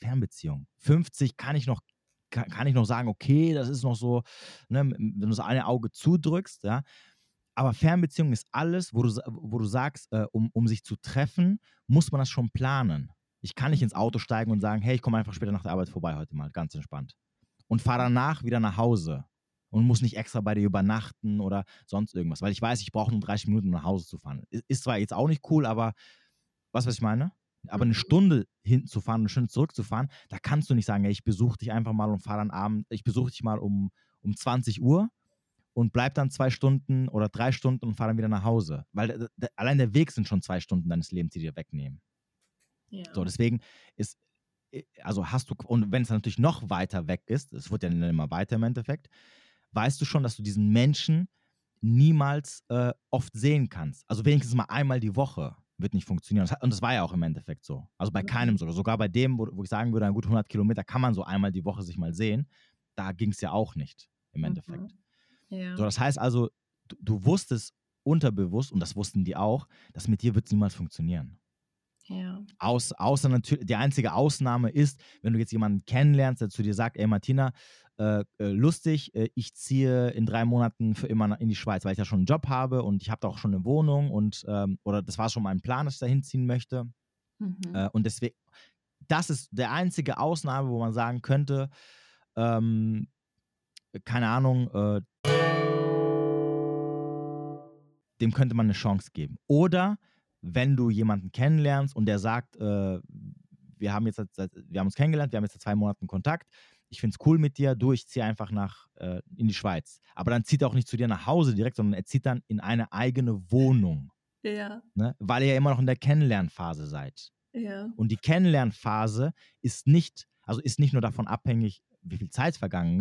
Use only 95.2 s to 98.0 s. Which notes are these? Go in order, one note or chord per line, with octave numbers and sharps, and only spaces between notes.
D3 E3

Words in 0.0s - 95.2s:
Fernbeziehung. 50 kann ich noch, kann, kann ich noch sagen, okay, das ist noch so, ne, wenn du das eine Auge zudrückst, ja. Aber Fernbeziehung ist alles, wo du, wo du sagst, äh, um, um sich zu treffen, muss man das schon planen. Ich kann nicht ins Auto steigen und sagen, hey, ich komme einfach später nach der Arbeit vorbei heute mal, ganz entspannt. Und fahre danach wieder nach Hause und muss nicht extra bei dir übernachten oder sonst irgendwas, weil ich weiß, ich brauche nur 30 Minuten, um nach Hause zu fahren. Ist zwar jetzt auch nicht cool, aber Weißt du, was ich meine? Aber eine Mhm. Stunde hinzufahren, eine Stunde zurückzufahren, da kannst du nicht sagen, ey, ich besuche dich einfach mal und fahre dann Abend, ich besuche dich mal um, um 20 Uhr und bleib dann zwei Stunden oder drei Stunden und fahre dann wieder nach Hause. Weil d- allein der Weg sind schon zwei Stunden deines Lebens, die dir wegnehmen. Ja. So, deswegen ist, äh, also hast du, und wenn es natürlich noch weiter weg ist, es wird ja dann immer weiter im Endeffekt, weißt du schon, dass du diesen Menschen niemals äh, oft sehen kannst. Also wenigstens mal einmal die Woche wird nicht funktionieren. Und das war ja auch im Endeffekt so. Also bei Mhm. keinem sogar. Sogar bei dem, wo, wo ich sagen würde, ein gut 100 Kilometer kann man so einmal die Woche sich mal sehen. Da ging es ja auch nicht im Endeffekt. Mhm. Ja. So, das heißt also, du, du wusstest unterbewusst, und das wussten die auch, dass mit dir wird es niemals funktionieren. Ja. Aus, außer natürlich, die einzige Ausnahme ist, wenn du jetzt jemanden kennenlernst, der zu dir sagt, ey Martina, äh, äh, lustig, äh, ich ziehe in drei Monaten für immer in die Schweiz, weil ich ja schon einen Job habe und ich habe da auch schon eine Wohnung und ähm, oder das war schon mein Plan, dass ich da hinziehen möchte. Mhm. Äh, und deswegen, das ist der einzige Ausnahme, wo man sagen könnte, ähm, keine Ahnung, äh,